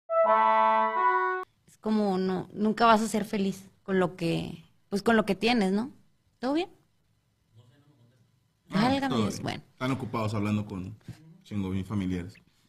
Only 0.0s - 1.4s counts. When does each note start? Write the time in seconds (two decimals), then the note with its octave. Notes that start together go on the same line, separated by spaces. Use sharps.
0.09 E5
0.26 A3 B5
0.96 F#4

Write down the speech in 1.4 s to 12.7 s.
es como no, nunca vas a ser feliz con lo que, pues con lo que tienes, ¿no? ¿Todo bien? Válgame bueno. Están ocupados hablando con chingo bien familiares.